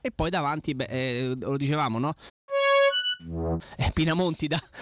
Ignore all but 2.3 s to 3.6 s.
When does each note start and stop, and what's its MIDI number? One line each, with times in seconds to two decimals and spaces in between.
2.50 2.88 73
2.90 3.13 90
3.22 3.54 40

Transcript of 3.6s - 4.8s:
Eh, Pinamonti da,